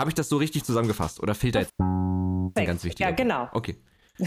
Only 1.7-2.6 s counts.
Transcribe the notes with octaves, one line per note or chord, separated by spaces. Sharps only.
F#2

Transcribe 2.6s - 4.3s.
da jetzt ein ganz wichtiger? Ja, genau. Okay.